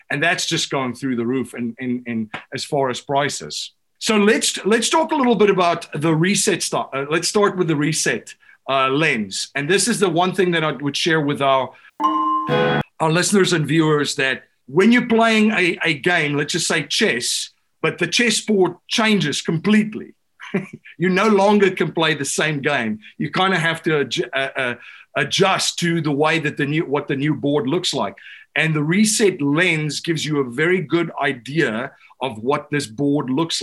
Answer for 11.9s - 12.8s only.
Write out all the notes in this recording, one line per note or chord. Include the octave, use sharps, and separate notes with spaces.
D#4 C6
D2 G#4 B4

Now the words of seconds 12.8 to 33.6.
our listeners and viewers that when you're playing a, a game, let's just say chess, but the chessboard changes completely. you no longer can play the same game. You kind of have to uh, uh, adjust to the way that the new what the new board looks like. And the reset lens gives you a very good idea of what this board looks